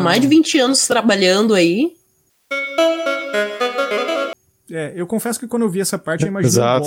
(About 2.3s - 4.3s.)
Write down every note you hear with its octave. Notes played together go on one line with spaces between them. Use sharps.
C#4
E4
C#4
G#3
B3
C#4
G#3
B3
E4
C#4